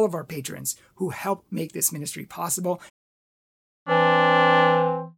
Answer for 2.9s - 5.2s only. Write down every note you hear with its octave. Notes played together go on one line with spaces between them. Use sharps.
E3 C4 D4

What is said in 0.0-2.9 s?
of our patrons who help make this ministry possible